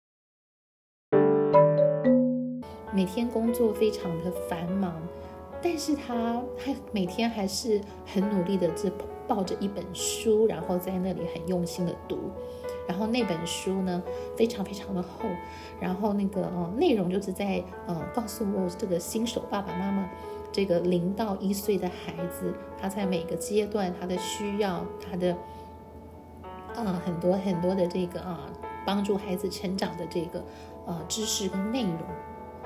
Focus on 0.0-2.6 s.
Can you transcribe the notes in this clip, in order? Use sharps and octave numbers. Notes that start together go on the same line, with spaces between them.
D3 G3 A3
D#3 D5 B5
C#5 D5
B3 C5